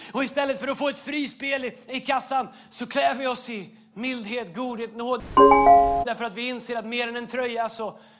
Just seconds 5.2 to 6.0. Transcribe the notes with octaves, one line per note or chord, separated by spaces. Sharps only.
C#4 G#4 C#5 C6
G#5
F5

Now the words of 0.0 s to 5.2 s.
Och istället för att få ett frispel i, i kassan så klär vi oss i mildhet, godhet, nåd.